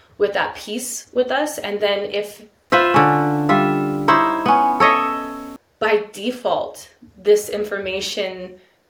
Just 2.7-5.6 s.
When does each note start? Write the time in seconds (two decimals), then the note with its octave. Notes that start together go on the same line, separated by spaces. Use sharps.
2.72 F4 B4 C5 E5
2.94 D3 C#4
3.49 G3 F4 E5
4.08 D#4 E4 C5 C#5
4.46 B3 C#4
4.80 A4 C#5 D#5 E5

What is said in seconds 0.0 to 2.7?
with that piece with us and then if